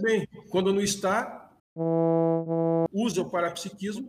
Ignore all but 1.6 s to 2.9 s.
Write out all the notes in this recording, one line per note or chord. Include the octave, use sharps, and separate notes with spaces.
E3
E3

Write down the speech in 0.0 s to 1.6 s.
bem. Quando não está,